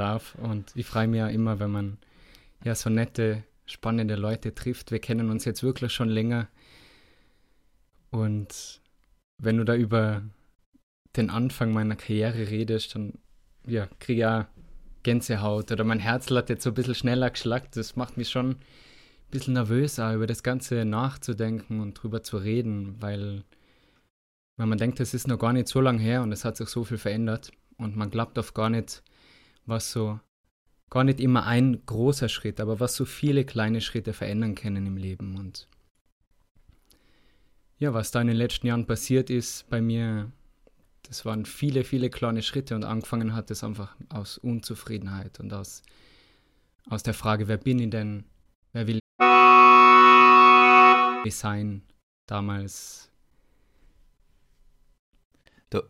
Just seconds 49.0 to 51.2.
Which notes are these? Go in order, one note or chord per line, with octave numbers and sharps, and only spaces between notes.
B3 F#4 F#5 C#6 D#6 E6